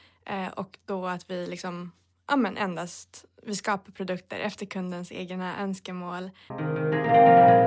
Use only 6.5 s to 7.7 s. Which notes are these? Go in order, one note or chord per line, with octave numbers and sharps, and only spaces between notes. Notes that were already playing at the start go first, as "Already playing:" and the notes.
Already playing: C3 G#3
D#3
D#3
C3 G#3
C3 A#3
C4
F3 A#3
G3
A#2
G#3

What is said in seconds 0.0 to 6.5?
eh, och då att vi liksom ja, men endast vi skapar produkter efter kundens egna önskemål